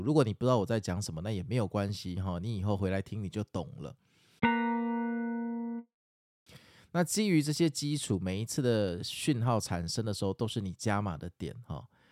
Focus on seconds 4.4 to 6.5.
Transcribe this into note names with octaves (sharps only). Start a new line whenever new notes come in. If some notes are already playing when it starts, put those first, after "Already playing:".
A#3 B4 A#5